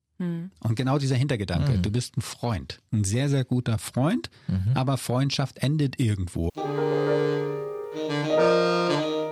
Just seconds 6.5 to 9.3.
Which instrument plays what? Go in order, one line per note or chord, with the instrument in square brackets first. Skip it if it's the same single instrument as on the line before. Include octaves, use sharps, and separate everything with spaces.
[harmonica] D#3 [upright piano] G4
[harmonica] D3 [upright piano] G#4
[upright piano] G4 A#4
G#4 C5
A#4 D5
[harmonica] D#3
D3
D#3
[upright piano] D#5
[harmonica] F3 [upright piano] A#4 D5
[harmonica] D3
D#3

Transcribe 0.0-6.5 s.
Und genau dieser Hintergedanke, du bist ein Freund, ein sehr, sehr guter Freund, aber Freundschaft endet irgendwo.